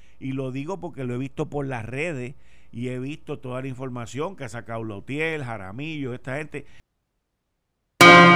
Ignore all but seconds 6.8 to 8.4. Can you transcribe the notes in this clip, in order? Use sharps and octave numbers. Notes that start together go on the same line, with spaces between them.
F3